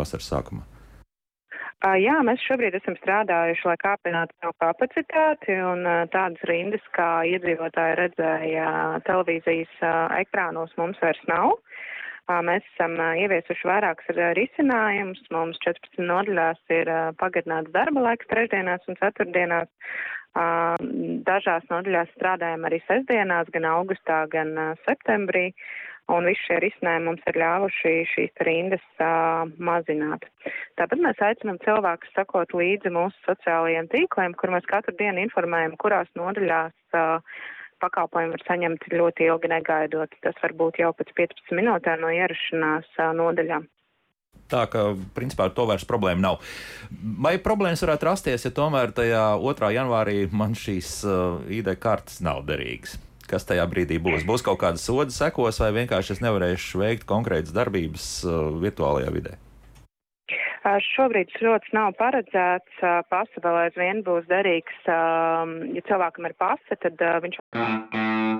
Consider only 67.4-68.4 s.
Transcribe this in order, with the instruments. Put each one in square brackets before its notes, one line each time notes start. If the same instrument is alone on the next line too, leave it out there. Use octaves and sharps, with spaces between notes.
[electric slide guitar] A#2
A2
A2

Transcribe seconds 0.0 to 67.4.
vasaras sākumā. Uh, jā, mēs šobrīd esam strādājuši, lai kāpinātu savu kapacitāti, un uh, tādas rindas, kā iedzīvotāji redzēja televīzijas uh, ekrānos, mums vairs nav. Mēs esam ieviesuši vairākus risinājumus. Mums 14 nodaļās ir pagarināts darba laiks trešdienās un ceturtdienās. Dažās nodaļās strādājam arī sestdienās, gan augustā, gan septembrī. Un visi šie risinājumi mums ir ļāvuši šīs rindas uh, mazināt. Tāpat mēs aicinām cilvēkus sakot līdzi mūsu sociālajiem tīkliem, kur mēs katru dienu informējam, kurās nodaļās uh, pakalpojumu var saņemt ļoti ilgi negaidot. Tas var būt jau pēc 15 minūtēm no ierašanās nodaļām. Tā ka, principā, ar to vairs problēma nav. Vai problēmas varētu rasties, ja tomēr tajā 2. janvārī man šīs uh, ID kartes nav derīgas? Kas tajā brīdī būs? Būs kaut kāda soda sekos, vai vienkārši es nevarēšu veikt konkrētas darbības uh, virtuālajā vidē? Šobrīd šrots nav paredzēts. Pasa vēl aizvien būs derīgs. Ja cilvēkam ir pasa, tad viņš